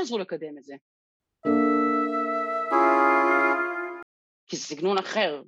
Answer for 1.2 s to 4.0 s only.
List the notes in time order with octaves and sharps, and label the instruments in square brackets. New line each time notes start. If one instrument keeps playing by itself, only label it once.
[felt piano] A#3 D4 A4 [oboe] E5
[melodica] C#4 E4 G#4 [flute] F4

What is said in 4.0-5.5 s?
כי זה סגנון אחר,